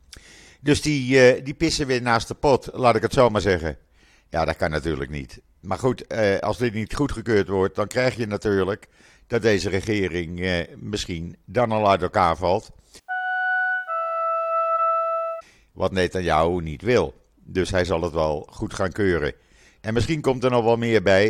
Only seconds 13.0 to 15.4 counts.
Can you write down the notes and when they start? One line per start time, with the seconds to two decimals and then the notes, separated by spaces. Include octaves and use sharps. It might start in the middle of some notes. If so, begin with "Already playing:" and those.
13.10 F#5
13.89 E5
14.78 E5